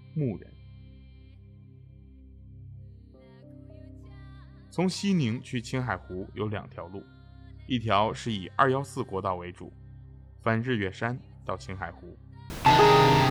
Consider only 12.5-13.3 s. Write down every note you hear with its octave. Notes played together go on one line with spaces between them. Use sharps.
C3 D#3 D4 A5
G#4 G5 A#5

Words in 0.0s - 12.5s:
牧人。从西宁去青海湖有两条路，一条是以二幺四国道为主，翻日月山到青海湖；